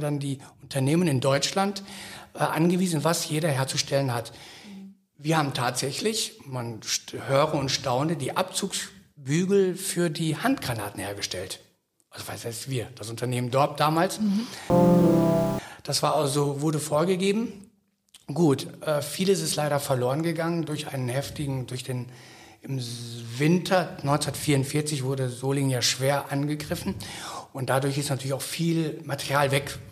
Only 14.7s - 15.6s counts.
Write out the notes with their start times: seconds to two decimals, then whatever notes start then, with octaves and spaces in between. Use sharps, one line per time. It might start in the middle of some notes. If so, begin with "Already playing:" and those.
Already playing: C3 F3 G3 D4
15.00 E3